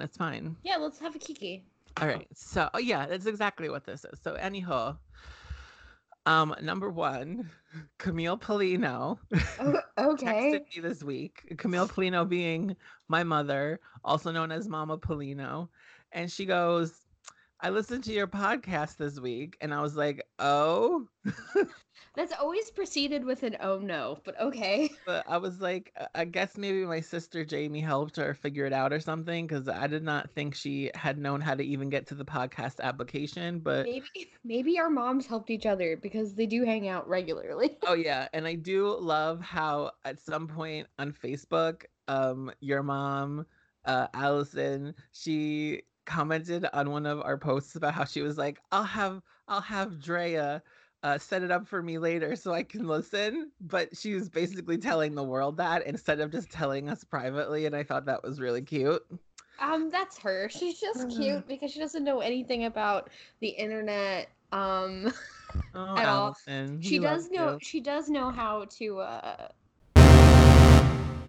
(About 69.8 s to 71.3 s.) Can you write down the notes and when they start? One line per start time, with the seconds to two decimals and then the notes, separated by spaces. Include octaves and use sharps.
69.96 D#2 C3